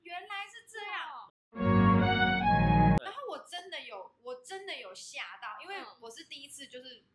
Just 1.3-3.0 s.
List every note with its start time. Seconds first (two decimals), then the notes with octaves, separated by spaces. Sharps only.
1.57 G#1 F#2 F#3 A#3 C#5
2.01 F#5
2.44 A#1 G#2 D#3 F#3 G#5